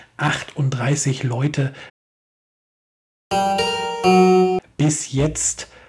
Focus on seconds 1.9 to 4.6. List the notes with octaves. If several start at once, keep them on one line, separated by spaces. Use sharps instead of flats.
G3
A#4
F#3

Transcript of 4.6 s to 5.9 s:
bis jetzt